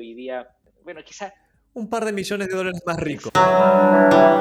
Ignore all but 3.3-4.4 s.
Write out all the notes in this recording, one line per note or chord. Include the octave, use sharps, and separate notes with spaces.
E3 F#3
G3
D4
E3
E3 G3